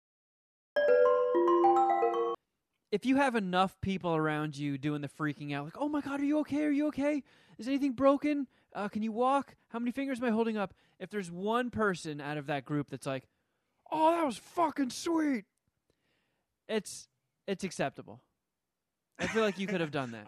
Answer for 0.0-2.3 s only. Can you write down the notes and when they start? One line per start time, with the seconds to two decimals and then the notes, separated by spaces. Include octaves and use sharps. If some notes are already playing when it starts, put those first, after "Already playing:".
0.76 D5
0.88 B4
1.05 C6
1.35 F4
1.48 C6
1.64 G5
1.76 E6
1.90 F5
2.02 A#4
2.14 C#6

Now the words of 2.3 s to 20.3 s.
If you have enough people around you doing the freaking out, like, "Oh my god, are you okay? Are you okay? Is anything broken? Uh, can you walk? How many fingers am I holding up?" If there's one person out of that group that's like, "Oh, that was fucking sweet," it's it's acceptable. I feel like you could have done that.